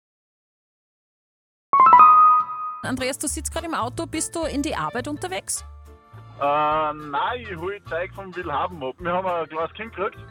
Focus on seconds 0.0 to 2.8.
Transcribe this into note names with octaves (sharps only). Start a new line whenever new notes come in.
C#6
C6
E6
B5
D#6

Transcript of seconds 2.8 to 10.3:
Andreas, du sitzt gerade im Auto, bist du in die Arbeit unterwegs? Äh, nein, ich hole Zeug vom Willhaben ab. Wir haben ein kleines Kind gekriegt.